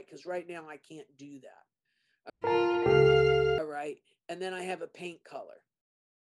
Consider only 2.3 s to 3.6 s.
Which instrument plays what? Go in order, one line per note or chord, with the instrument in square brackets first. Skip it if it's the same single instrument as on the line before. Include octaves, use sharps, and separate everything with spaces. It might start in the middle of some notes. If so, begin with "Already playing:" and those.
[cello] F4 [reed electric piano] A#4 A5
[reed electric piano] C#2 G4 A4 [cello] F5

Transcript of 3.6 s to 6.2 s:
All right. And then I have a paint color.